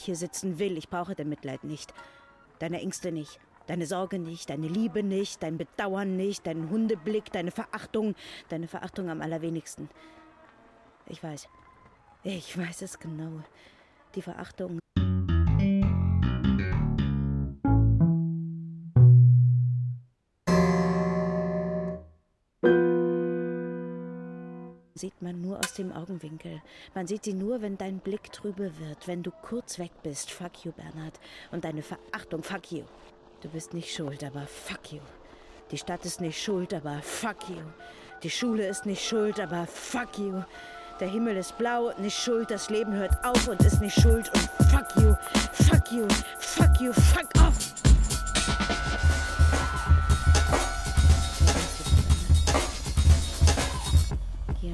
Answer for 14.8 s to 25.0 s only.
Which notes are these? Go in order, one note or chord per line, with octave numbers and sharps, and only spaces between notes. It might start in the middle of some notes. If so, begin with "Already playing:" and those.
F#2
E2
G#1
G3
F1
B1
C2
F#2
D1
C#2
A1 C#4
E3
B2
D#2 B2 F3 F#3 C6
F3 B3 F4 G6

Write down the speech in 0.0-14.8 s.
hier sitzen will. Ich brauche dein Mitleid nicht. Deine Ängste nicht. Deine Sorge nicht, deine Liebe nicht, dein Bedauern nicht, deinen Hundeblick, deine Verachtung, deine Verachtung am allerwenigsten. Ich weiß. Ich weiß es genau. Die Verachtung